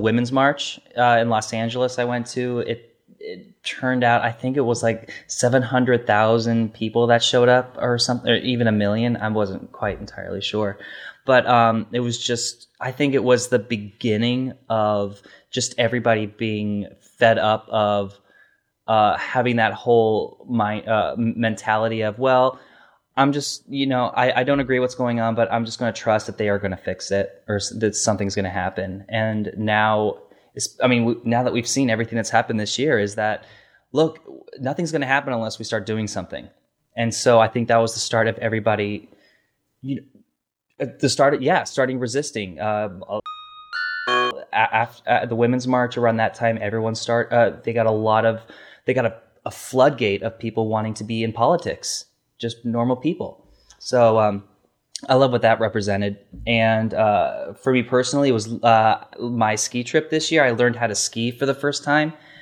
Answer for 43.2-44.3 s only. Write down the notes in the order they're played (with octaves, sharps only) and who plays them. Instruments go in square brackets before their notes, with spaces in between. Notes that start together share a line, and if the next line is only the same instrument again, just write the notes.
[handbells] D#6
F6 F#6 A6
[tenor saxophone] B2 [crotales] C#6 G#6 G7